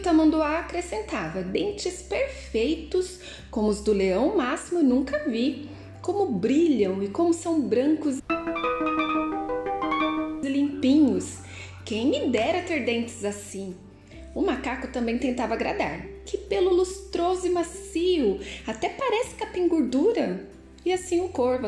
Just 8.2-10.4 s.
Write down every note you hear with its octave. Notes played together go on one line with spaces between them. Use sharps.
E4 E6
E4
D6
B4 D#6
D#4
D#6
D#4 D6
D#6
D#4
G4
B4
G4
D#4 C6
C#6
D#4 D6
D#4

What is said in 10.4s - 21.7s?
e limpinhos! Quem me dera ter dentes assim! O macaco também tentava agradar. Que pelo lustroso e macio! Até parece capim gordura! E assim o corvo,